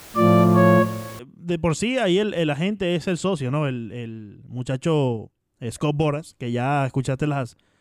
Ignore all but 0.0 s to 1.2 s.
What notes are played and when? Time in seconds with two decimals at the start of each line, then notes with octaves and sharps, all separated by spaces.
0.16 A2 F3 D5
0.55 C#5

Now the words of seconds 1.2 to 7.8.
de por sí ahí el, el agente es el socio, ¿no? El, el muchacho Scott Boras, que ya escuchaste las